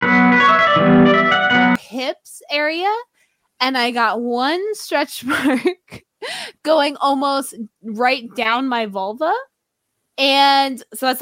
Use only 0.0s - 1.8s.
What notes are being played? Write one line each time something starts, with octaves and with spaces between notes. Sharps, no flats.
F#3 B3 B4
B4
C#5
E5
E5
D5
E3 G3 B3
D5
E5
F#5
F#3 B3 F#5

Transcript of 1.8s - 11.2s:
hips area and I got one stretch mark going almost right down my vulva. And so that's